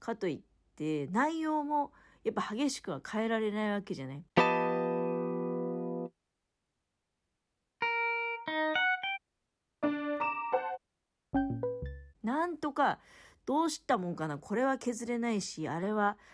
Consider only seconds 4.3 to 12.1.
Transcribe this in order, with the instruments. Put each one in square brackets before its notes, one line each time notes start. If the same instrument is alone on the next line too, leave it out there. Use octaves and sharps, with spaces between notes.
[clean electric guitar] F3 B3 G4 B4 D#5 A5
[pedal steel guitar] A#4
D#4
F#5
G5
[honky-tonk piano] D4 D5
A#5 D6 E7
C5 F#5 A5
[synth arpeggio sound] G1 C#4 G5 G6
A#2
B4
C#2 A6